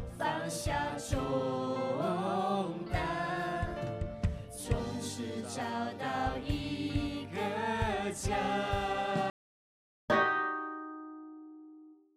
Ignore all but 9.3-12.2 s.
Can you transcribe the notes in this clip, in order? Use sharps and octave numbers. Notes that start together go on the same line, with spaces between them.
D#4 F#4 G4 D#5